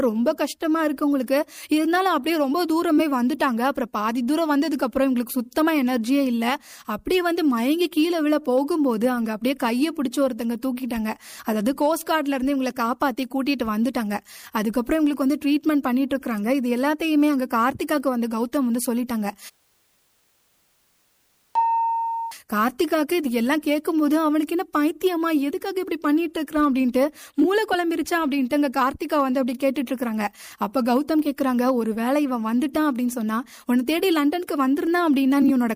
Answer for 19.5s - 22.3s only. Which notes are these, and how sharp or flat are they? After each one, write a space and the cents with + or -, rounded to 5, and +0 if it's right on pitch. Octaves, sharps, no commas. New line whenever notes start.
A#5 -30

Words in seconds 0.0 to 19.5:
ரொம்ப கஷ்டமா இருக்கு உங்களுக்கு. இருந்தாலும் அப்படியே ரொம்ப தூரமே வந்துட்டாங்க. அப்புறம் பாதி தூரம் வந்ததுக்கு அப்புறம் இவங்களுக்கு சுத்தமா எனர்ஜியே இல்ல. அப்படியே வந்து மயங்கி கீழே விழ போகும்போது அங்க அப்படியே கையை பிடிச்சி ஒருத்தங்க தூக்கிட்டாங்க. அதாவது கோஸ்ட் கார்ட்லேருந்து இவங்களை காப்பாத்தி கூட்டிட்டு வந்துட்டாங்க. அதுக்கப்புறம் இவங்களுக்கு வந்து ட்ரீட்மெண்ட் பண்ணிட்டு இருக்காங்க இது எல்லாத்தையுமே அங்க கார்த்திகாக்கு வந்து கௌதம் வந்து சொல்லிட்டாங்க.